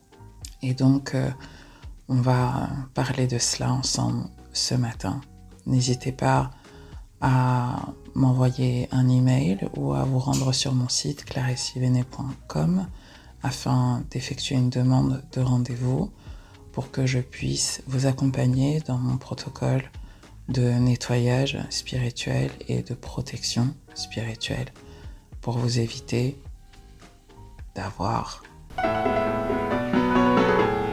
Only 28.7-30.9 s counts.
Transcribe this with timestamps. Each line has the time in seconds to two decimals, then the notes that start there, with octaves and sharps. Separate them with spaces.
28.78 F#5
28.83 A2 E5
28.95 F#5
29.05 G#3 B3 E5
29.16 E5
29.27 A2
29.50 G#3 B3
29.71 B2 D5
29.93 F#3 B3
30.10 B4
30.15 B2 C#5
30.26 B4
30.37 F#3 B3 A4
30.48 G#4
30.59 A2 G#4